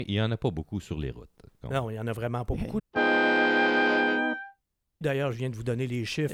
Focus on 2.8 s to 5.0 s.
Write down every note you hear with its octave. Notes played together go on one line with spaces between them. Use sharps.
F3 G#3 B3 D#4 G5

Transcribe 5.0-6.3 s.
D'ailleurs, je viens de vous donner les chiffres.